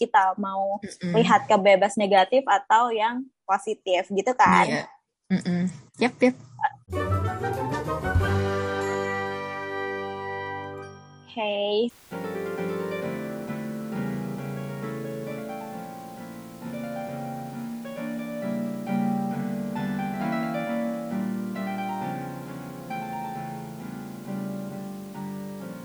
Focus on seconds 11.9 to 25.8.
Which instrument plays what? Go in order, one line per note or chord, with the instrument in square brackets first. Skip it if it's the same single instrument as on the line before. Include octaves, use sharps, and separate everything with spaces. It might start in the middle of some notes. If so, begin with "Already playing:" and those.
[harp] G2 F3 C#4 F4 A#4
A4
G4
F4
G2 F3 C#4 F4 G4
A4
A#4
D5
F2 D3 A3 E4 D5
F2 D3 A3 E4
E2 C#3 E3 G3 A#4
E2 C#3 E3 G3
C#5
A#4
E3 A3 C#4 E4 A4
C#5
E3 A3 C#4 E4 D5
F5
G5
A5
A#2 F3 C#4 E4
A#2 F3 C#4 E4
F2 C#3 E3 A#3 A5
D5
F5
G5
F2 C#3 E3 A#3
E3 A#3 D4
C#5
E3 A#3 D4 D5
D5
C#3 G3 A#3 E4 E5
C#3 G3 A#3 E4 G5
E2 D3 G3
E2 D3 G3 A5
G5
E5
E3 A#3 C#4 E4 F5
E5
F5
D5
E3 A#3 C#4 E4
A#2 G3 D4 F4
A#2 G3 D4 F4 E5
G5
G5
A#5
E2 C#3 F3 C#4 A5
E2 C#3 F3 C#4
C#3 E3 A3 G5
A5
A#5
A5
C#3 E3 A3
E2 C#3 G3 D4 F4
E2 C#3 G3 D4 F4
G2 D3 G3
G2 D3 G3 A#5
A#2 F3 C#4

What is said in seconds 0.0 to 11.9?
kita mau mm -mm. lihat ke bebas negatif atau yang positif gitu kan? Iya. Yeah. Mm -mm. Yep, yep. Okay,